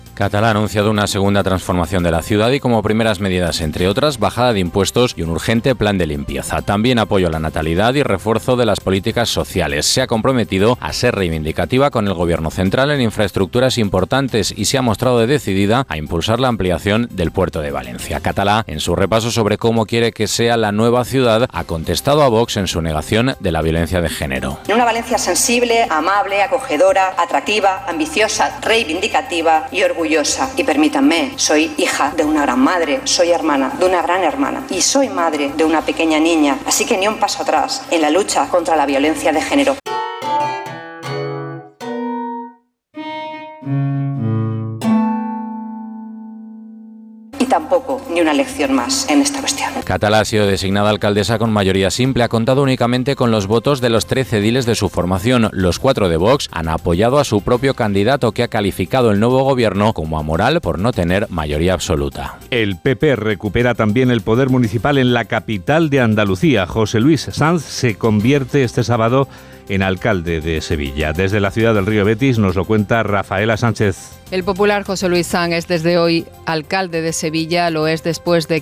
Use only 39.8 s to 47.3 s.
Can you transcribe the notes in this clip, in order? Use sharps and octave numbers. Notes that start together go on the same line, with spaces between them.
F#4 A4 A#4
C4 D4 E4
E4 F4 G4
E3
C#3 E3 G4 F#5
B3 A#4
D#4
C#3
A2
A3 B3 G5 A5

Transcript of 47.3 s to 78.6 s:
y tampoco ni una lección más en esta cuestión. Catalá ha sido designada alcaldesa con mayoría simple, ha contado únicamente con los votos de los 13 ediles de su formación. Los cuatro de Vox han apoyado a su propio candidato que ha calificado el nuevo gobierno como amoral por no tener mayoría absoluta. El PP recupera también el poder municipal en la capital de Andalucía. José Luis Sanz se convierte este sábado en alcalde de Sevilla. Desde la ciudad del Río Betis nos lo cuenta Rafaela Sánchez. El popular José Luis San es desde hoy alcalde de Sevilla, lo es después de